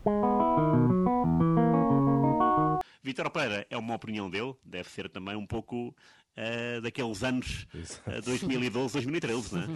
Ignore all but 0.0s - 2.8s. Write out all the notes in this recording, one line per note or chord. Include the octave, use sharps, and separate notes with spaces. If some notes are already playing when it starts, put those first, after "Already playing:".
G#3
B3
E4
D#3
B2
F#3
B3
E2
E3
A#3
C#4
C#3
A#3
D#4
F#4
D#3